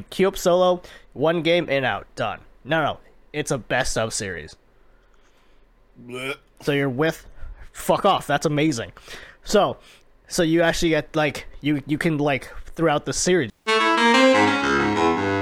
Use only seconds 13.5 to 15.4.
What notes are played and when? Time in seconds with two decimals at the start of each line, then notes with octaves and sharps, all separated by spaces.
13.67 A3
13.80 E4
13.98 A#3
14.14 C4
14.34 G#2
14.47 C#4
14.62 C#2
14.79 G#2
14.95 E2
15.16 G2